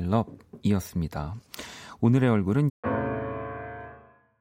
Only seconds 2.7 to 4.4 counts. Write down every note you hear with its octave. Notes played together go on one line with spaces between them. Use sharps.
D#2 A2 C3 G#3 C#4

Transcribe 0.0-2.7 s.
Love 이었습니다. 오늘의 얼굴은